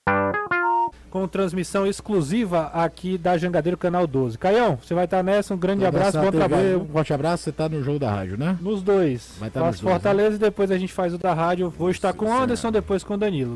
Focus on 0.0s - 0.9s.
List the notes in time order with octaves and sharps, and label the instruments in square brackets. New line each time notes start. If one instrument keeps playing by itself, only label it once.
[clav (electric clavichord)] G2 G3 D4
G#4
F4
[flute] A#5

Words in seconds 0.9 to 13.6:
com transmissão exclusiva aqui da Jangadeiro Canal 12. Caião, você vai estar nessa, um grande abraço, Abraço bom TV, trabalho Um forte abraço, você tá no jogo da rádio, né? nos dois. Vai tá nos dois, Fortaleza e depois a gente faz o da rádio. Vou estar com o. Anderson, depois com o Danilo.